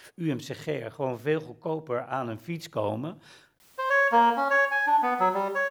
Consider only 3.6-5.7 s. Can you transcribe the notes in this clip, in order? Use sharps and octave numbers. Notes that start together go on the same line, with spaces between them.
C5
C#5
A#3
C#4
C#5
G#5
D4
B3
F#3
G3
C#5